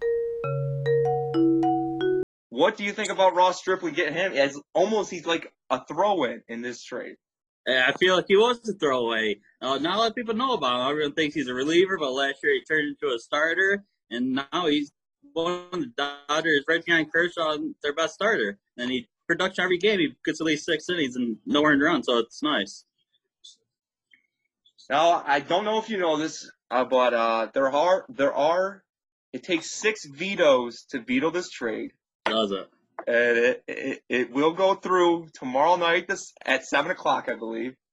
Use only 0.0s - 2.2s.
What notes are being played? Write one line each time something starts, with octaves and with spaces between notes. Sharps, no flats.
A#4
C#3
A#4
F#5
E4
F#5
F#4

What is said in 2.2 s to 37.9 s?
What do you think about Ross Stripling getting him as almost he's like a throw in in this trade? I feel like he was a throwaway. Uh, not a lot of people know about him. Everyone thinks he's a reliever, but last year he turned into a starter, and now he's one of the Dodgers right behind Kershaw, their best starter. And he production every game. He gets at least six innings and no earned run, so it's nice. Now, I don't know if you know this, uh, but uh, there are there are it takes six vetoes to veto this trade, Does it? and it it, it will go through tomorrow night this at seven o'clock, I believe.